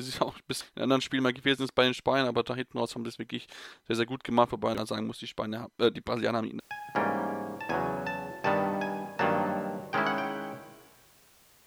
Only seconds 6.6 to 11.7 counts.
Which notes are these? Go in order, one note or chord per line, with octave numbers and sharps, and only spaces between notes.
G#5
G#2 E3 G3 A#3 C#4 G5
A5
E2 C#3 F#3 G#5
A5
G2 D#3 G3 B3 A5
G#5
G2 D#3 F#3 A#3 A5
D#3 G#3 C#4 E4 G5
F#5
G5